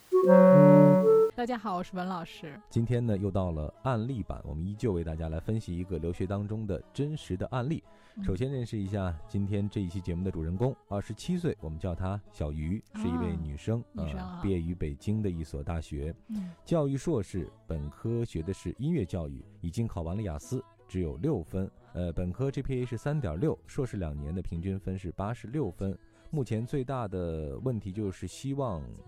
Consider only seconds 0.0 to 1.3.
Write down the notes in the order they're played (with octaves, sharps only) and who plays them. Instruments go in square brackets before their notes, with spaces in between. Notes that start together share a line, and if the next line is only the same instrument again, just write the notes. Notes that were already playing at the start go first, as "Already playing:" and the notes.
[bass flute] F#4
[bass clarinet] F#3 [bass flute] C5
[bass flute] D3
A4